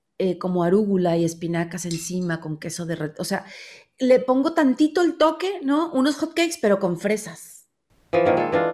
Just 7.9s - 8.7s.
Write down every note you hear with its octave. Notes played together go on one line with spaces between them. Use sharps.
E3 F3
A#2 D#3 A#3
G#3 A4
E3 D4 F4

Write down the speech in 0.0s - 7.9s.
eh, como arúgula y espinacas encima con queso de... O sea, le pongo tantito el toque, ¿no? Unos hotcakes, pero con fresas,